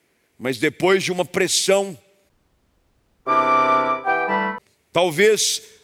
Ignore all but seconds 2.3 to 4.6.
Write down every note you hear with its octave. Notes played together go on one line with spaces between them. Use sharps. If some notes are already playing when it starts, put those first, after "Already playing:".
E2 C3 D4 E4 A#4 D6
E3 B3 G4 G5
D3 E3 G3 A3 A5 B5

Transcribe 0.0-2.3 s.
mas depois de uma pressão,